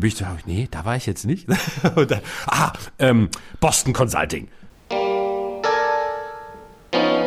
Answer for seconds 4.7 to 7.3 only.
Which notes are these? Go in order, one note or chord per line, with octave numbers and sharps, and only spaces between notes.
G3 A#3
A4 A#4 D5 G#5
F3 B3 C#4 D#4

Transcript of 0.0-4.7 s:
Ich, nee, da war ich jetzt nicht. dann, ah, ähm, Boston Consulting.